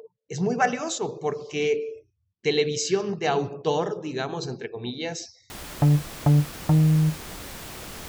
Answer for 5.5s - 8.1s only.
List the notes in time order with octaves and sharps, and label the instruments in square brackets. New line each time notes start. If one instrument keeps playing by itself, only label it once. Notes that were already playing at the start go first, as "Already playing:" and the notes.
[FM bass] D3
D3
D#3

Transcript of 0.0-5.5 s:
es muy valioso porque televisión de autor, digamos, entre comillas,